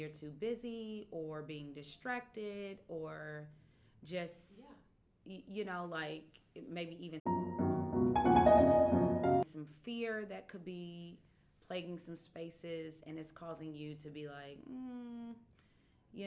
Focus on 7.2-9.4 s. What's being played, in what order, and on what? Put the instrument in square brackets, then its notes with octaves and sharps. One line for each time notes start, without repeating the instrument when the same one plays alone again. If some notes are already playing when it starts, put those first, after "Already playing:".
[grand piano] F#2 F3 A#5
F#2 D#3 F#3
C#2 B2 F#3
G#5
D#2 C#3 F3 F#5
G#5
D#5
F2 C#3 F3 D#5
F#2 C#3 F3
C#3 F#3 F5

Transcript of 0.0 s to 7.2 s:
you're too busy or being distracted or just yeah y- you know like maybe even